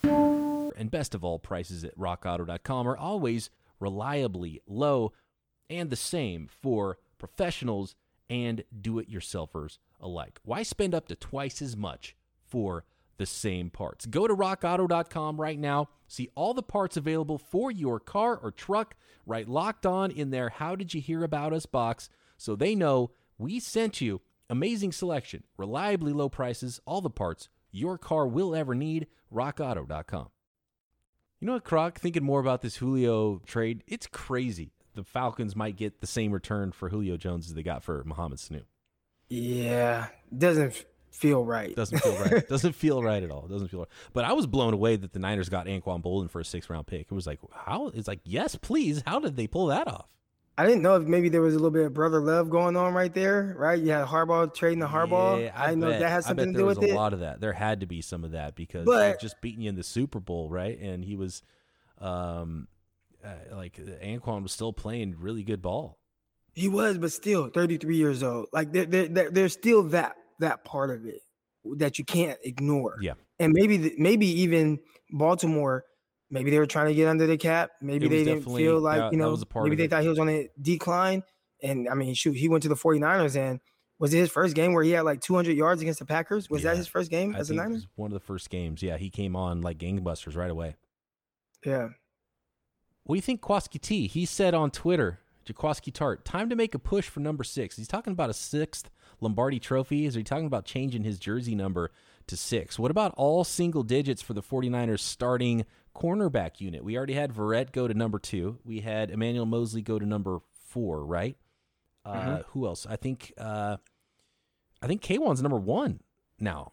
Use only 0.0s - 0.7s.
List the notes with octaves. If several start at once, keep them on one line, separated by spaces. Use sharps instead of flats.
D4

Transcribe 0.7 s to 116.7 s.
and best of all, prices at RockAuto.com are always reliably low and the same for professionals and do it yourselfers alike. Why spend up to twice as much for the same parts. Go to rockauto.com right now. See all the parts available for your car or truck. Right locked on in their How Did You Hear About Us box so they know we sent you. Amazing selection, reliably low prices, all the parts your car will ever need. RockAuto.com. You know what, Croc? Thinking more about this Julio trade, it's crazy. The Falcons might get the same return for Julio Jones as they got for Mohamed Sanu. Yeah, doesn't feel right. Doesn't feel right. Doesn't feel right at all. Doesn't feel right. But I was blown away that the Niners got Anquan Boldin for a six round pick. It was like, how? It's like, yes, please. How did they pull that off? I didn't know if maybe there was a little bit of brother love going on right there, right? You had Harbaugh trading the Harbaugh. Yeah, I, I know that has something to do with it. it. a lot of that. There had to be some of that because But- just beating you in the Super Bowl, right? And he was, um, uh, like Anquan was still playing really good ball. He was, but still 33 years old. Like there, there, there- there's still that that part of it that you can't ignore. Yeah. And maybe the, maybe even Baltimore, maybe they were trying to get under the cap. Maybe they didn't feel like, that- you know, was a part maybe they it. thought he was on a decline. And I mean, shoot, he went to the 49ers and was it his first game where he had like 200 yards against the Packers? Was Yeah. that his first game I as a Niner? was one of the first games. Yeah, he came on like gangbusters right away. Yeah. What do you think, Kwaski T? He said on Twitter, Jaquiski Tartt, time to make a push for number six. He's talking about a sixth Lombardi trophy. Is he talking about changing his jersey number to six? What about all single digits for the 49ers starting cornerback unit? We already had Verrett go to number two. We had Emmanuel Moseley go to number four, right? Uh, who else? I think uh, I think K1's number one now,